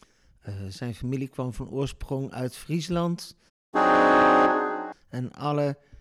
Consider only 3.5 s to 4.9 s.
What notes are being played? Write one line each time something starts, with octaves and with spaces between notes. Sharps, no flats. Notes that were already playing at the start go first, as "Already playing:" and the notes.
F#3 C4 D4 D#4 F#4 G#4